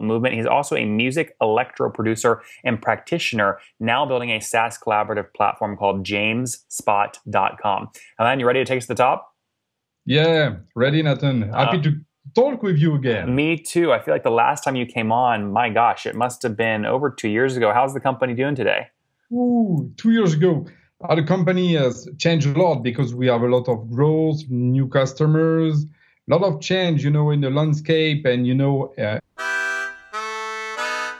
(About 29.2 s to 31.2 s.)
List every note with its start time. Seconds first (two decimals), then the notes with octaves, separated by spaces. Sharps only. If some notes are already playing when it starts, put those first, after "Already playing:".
29.39 B3 E4 G4
30.13 A3
30.77 B3 D#4 A4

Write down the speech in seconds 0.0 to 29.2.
movement. He's also a music electro producer and practitioner, now building a SaaS collaborative platform called jamespot.com. Alan, you ready to take us to the top? Yeah, ready, Nathan. Happy uh, to talk with you again. Me too. I feel like the last time you came on, my gosh, it must have been over two years ago. How's the company doing today? Ooh, two years ago. Uh, the company has changed a lot because we have a lot of growth, new customers, a lot of change, you know, in the landscape and, you know, uh,